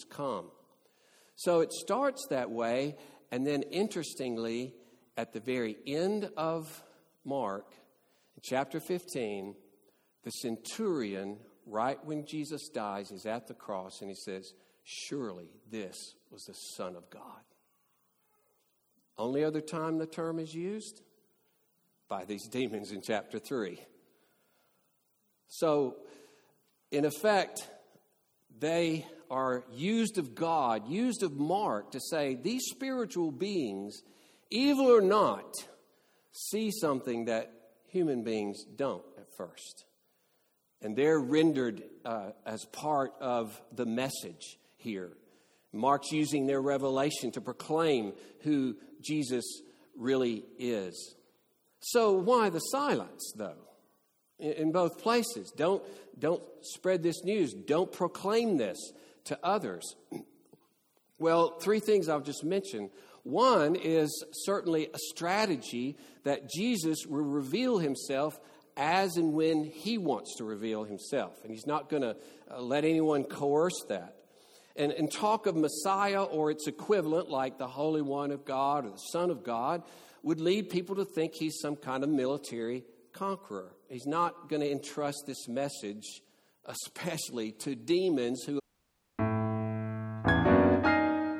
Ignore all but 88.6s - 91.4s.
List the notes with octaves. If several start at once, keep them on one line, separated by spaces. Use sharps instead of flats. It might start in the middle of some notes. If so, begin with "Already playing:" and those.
A2
A1 E2 G#6
F#2 A#3 B3 D4 F#4
D#4 G#5 F6 A#6 C7